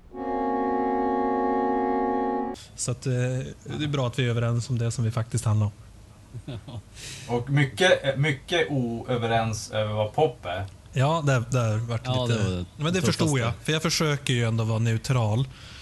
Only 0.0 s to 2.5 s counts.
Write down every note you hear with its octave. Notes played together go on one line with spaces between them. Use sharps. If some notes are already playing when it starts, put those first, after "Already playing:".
A#3 C4 C#4 F#4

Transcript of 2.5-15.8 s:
Så att, eh, det är bra att vi är överens om det som vi faktiskt handlar om. Och mycket, mycket oöverens över vad pop är. Ja, där, där vart det Ja, lite... det var det men det förstod jag. För jag försöker ju ändå vara neutral.